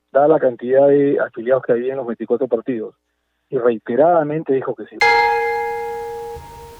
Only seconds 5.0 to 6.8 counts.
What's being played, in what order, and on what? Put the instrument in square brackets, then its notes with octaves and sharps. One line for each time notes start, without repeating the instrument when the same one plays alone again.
[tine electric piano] A#4 G#5 C7